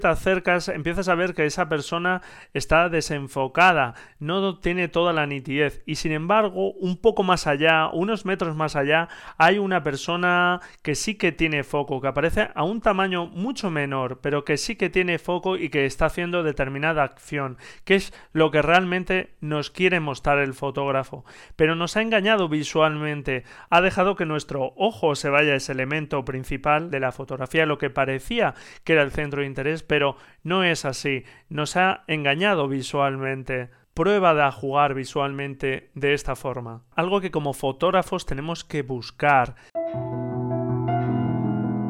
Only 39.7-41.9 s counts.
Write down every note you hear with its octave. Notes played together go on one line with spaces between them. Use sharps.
E4 E5
B2
B3
B2
E4
B2
B3 F5
G#2
E3
G#2
B3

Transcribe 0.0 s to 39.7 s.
te acercas empiezas a ver que esa persona está desenfocada, no tiene toda la nitidez y sin embargo un poco más allá, unos metros más allá, hay una persona que sí que tiene foco, que aparece a un tamaño mucho menor, pero que sí que tiene foco y que está haciendo determinada acción, que es lo que realmente nos quiere mostrar el fotógrafo, pero nos ha engañado visualmente, ha dejado que nuestro ojo se vaya a ese elemento principal de la fotografía, lo que parecía que era el centro de interés, pero no es así. Nos ha engañado visualmente. Prueba de jugar visualmente de esta forma. Algo que como fotógrafos tenemos que buscar,